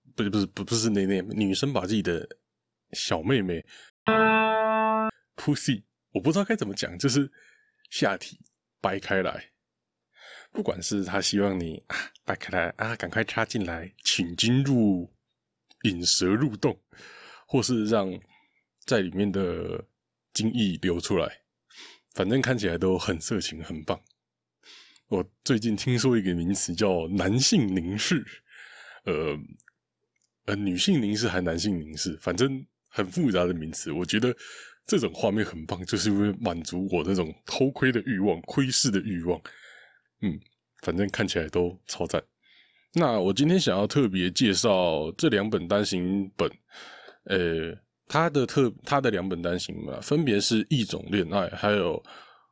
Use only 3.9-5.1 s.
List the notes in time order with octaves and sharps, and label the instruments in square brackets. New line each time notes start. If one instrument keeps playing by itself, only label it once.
[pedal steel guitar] A3